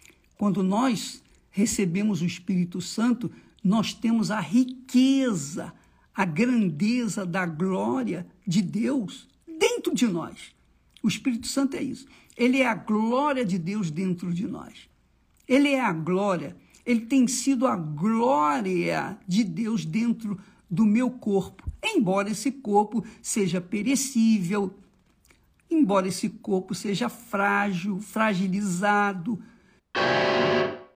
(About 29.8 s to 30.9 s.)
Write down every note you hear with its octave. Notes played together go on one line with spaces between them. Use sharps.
F#4 G4 C5 D5 E5 G#5